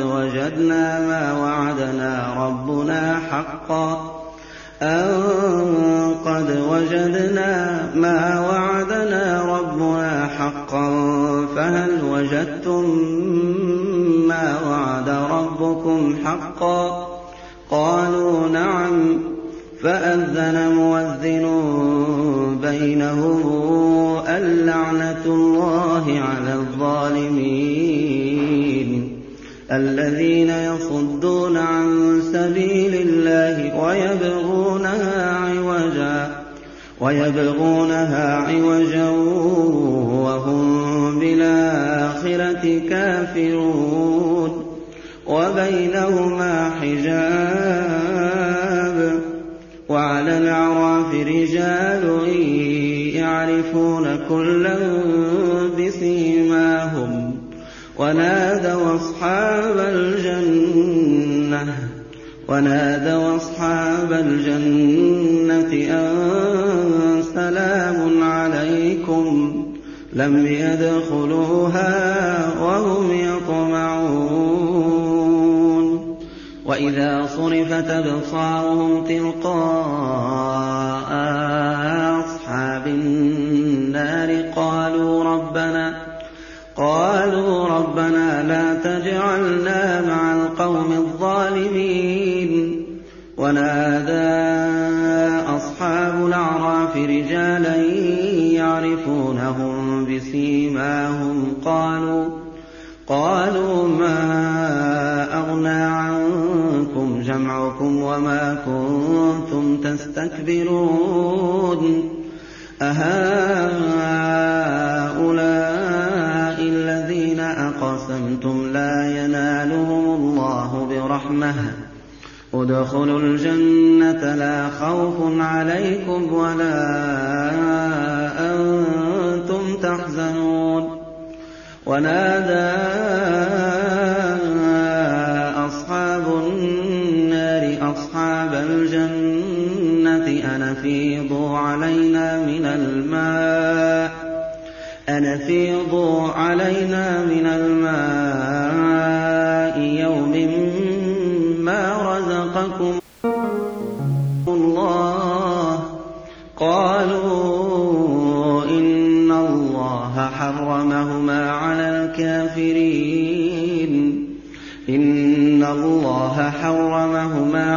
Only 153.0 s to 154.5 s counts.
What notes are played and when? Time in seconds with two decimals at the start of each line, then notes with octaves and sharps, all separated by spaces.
153.24 A#3
153.44 G#3
153.81 A#2
153.99 C#3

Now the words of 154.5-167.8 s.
الله. قالوا إن الله حرمهما على الكافرين. إن الله حرمهما